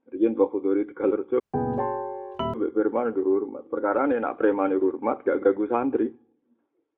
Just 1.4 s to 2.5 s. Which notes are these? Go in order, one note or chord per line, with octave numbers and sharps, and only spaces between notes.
F#1 A#2 B3 E4 G#4 G5
F#4 G#4 C#5 G5 A5 C6
D#1 E5 B5 E6 F#7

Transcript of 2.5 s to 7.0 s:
mbek preman nggih hormat. Perkara nek preman hormat gak gagu santri.